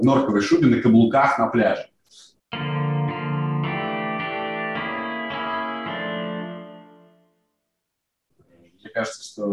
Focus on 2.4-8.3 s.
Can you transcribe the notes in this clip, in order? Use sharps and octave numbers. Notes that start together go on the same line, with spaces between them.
D3 F3 A#3
D3 F3 A#3
E3 A3 D4 G4
E3 A3 D4 G4
A#3 C#4 E4 G#4
A#3 C#4 E4 G#4
F3 A3 D4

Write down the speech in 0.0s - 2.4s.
в норковой шубе на каблуках на пляже.